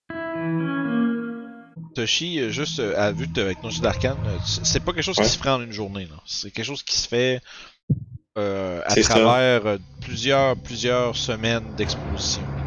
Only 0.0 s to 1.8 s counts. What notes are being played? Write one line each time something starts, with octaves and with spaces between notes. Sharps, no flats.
E4
E3
C#4
A#3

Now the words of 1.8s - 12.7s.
Toshi, euh, juste à vue de- avec nos d'arcane, c'est pas quelque chose Ouais. qui se ferait en une journée. C'est quelque chose qui se fait euh, à ça. travers plusieurs, plusieurs semaines d'exposition.